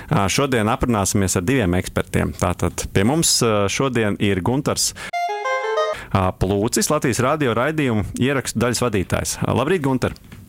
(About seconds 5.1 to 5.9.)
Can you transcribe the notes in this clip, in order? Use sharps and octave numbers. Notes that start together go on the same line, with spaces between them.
F5
G#4
C5
A4
D#5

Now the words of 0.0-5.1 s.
šodien aprunāsimies ar diviem ekspertiem. Tātad pie mums šodien ir Gunters